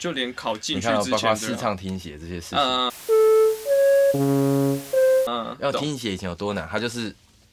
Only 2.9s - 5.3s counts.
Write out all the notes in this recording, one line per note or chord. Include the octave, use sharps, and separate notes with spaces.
A4
C#5
C#3
C5